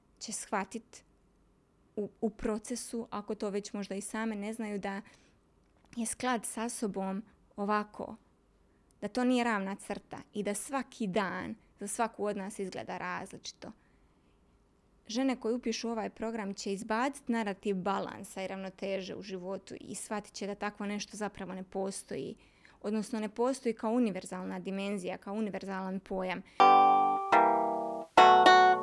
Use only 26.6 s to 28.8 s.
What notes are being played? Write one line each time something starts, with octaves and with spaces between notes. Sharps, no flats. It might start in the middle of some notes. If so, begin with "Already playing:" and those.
Already playing: D3 G3 B3 G4
E3 G3 A#3
B2 F#3 A3 F#4
F#4